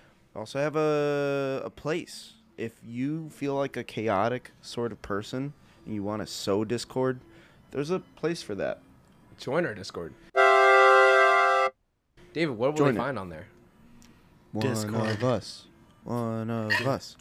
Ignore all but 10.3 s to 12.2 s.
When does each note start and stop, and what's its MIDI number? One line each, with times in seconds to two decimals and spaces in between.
10.36 11.66 67
10.36 11.66 72
10.36 11.66 76
10.36 11.66 77